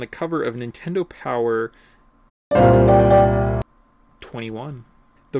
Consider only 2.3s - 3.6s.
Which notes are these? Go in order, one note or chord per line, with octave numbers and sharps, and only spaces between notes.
D5
C2 A#2 G3 C5 F5
D5 G5
D5 G5
D5 G5